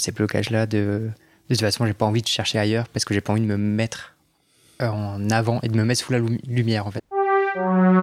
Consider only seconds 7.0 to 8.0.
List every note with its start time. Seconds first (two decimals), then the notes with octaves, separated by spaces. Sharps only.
7.11 G4
7.54 F#3